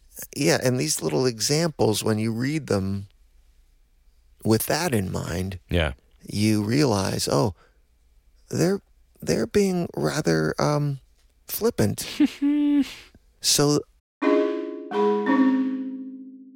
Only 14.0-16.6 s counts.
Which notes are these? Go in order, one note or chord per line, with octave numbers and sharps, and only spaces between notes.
C#4 D4 E4 F4 G#4 D#5
G#3 E4 G#4 B5
C4 C#4 D#4 C5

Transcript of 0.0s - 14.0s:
yeah, and these little examples, when you read them with that in mind, Yeah. you realize, oh, they're they're being rather um, flippant. so,